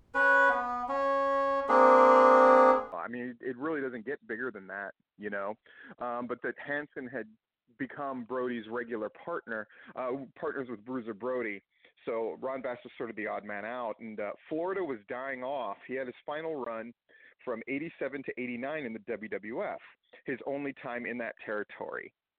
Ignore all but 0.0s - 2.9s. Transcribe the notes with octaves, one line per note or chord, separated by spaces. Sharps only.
C#4 B4
B3
C#4
A#3 C4 D4 G#4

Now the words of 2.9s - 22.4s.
I mean, it, really doesn't get bigger than that, you know. Um, but that Hansen had become Brody's regular partner, uh, partners with Bruiser Brody. So Ron Bass was sort of the odd man out, and uh, Florida was dying off. He had his final run from 87 to 89 in the WWF, his only time in that territory.